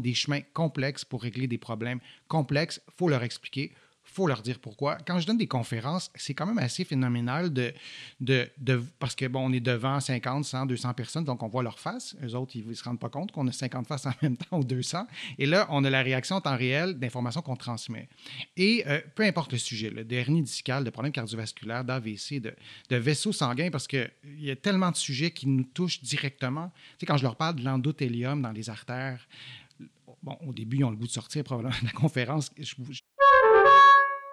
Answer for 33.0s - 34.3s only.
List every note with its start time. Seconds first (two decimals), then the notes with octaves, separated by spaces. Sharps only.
33.20 C#5
33.31 C5
33.42 A4
33.53 G4
33.64 C#5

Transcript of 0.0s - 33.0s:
des chemins complexes pour régler des problèmes complexes. Il faut leur expliquer, faut leur dire pourquoi. Quand je donne des conférences, c'est quand même assez phénoménal de, de, parce que bon, on est devant 50, 100, 200 personnes, donc on voit leur face. Eux autres, ils ne se rendent pas compte qu'on a 50 faces en même temps ou 200. Et là, on a la réaction en temps réel d'informations qu'on transmet. Et euh, peu importe le sujet, de hernie discale, de problèmes cardiovasculaires, d'AVC, de, de vaisseaux sanguins, parce qu'il y a tellement de sujets qui nous touchent directement. Tu sais, quand je leur parle de l'endothélium dans les artères, bon, au début, ils ont le goût de sortir probablement de la conférence, je, je